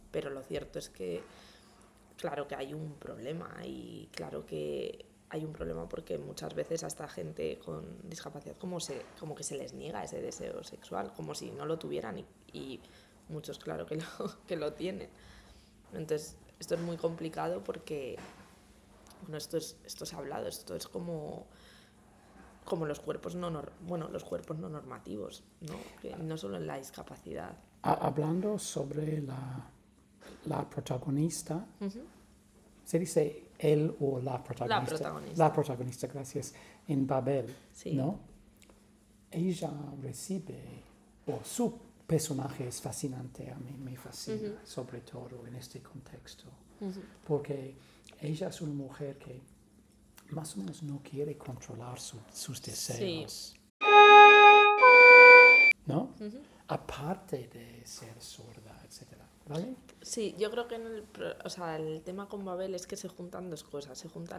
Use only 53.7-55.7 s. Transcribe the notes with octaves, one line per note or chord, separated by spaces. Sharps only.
G#4 G#5 D#6
B4 D7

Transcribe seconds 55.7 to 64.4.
¿no? Aparte de ser sorda, etcétera, ¿vale? Sí, yo creo que en el, o sea, el tema con Babel es que se juntan dos cosas. Se junta